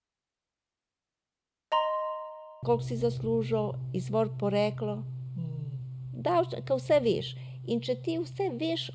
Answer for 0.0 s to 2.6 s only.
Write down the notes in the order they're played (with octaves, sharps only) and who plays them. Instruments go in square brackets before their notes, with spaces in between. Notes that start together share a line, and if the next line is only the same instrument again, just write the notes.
[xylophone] D#5 A#5 C6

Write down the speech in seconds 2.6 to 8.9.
koliko si zaslužil, izvor poreklo. Davčna, ki vse veš. In če ti vse veš